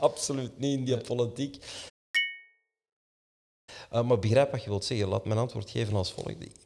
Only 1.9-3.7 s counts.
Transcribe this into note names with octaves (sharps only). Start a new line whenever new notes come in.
A#6 C#7 F#7